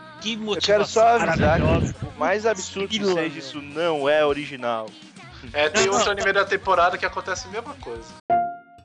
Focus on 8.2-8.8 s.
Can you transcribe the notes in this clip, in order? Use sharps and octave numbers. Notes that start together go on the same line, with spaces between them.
F5